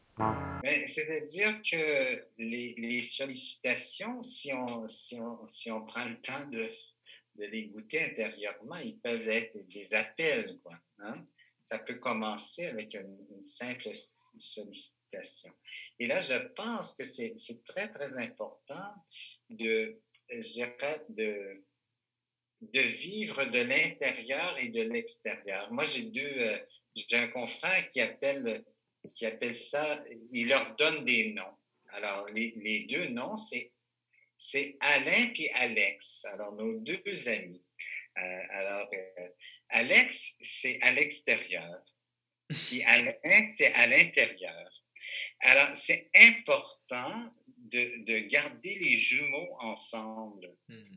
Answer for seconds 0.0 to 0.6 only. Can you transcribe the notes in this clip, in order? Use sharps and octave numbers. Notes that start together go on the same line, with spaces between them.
F1 F2 A2 C#3